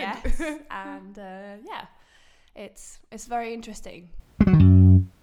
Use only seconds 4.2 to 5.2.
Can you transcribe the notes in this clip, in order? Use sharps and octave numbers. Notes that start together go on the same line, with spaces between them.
G#3
F#3
D#3
F#2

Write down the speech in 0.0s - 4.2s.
Yes, and uh, yeah, it's it's very interesting.